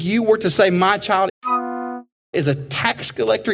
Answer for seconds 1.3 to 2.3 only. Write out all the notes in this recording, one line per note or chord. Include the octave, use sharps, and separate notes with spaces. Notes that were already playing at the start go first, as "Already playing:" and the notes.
B3 F4 B5 D#6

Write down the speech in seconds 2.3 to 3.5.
is a tax collector,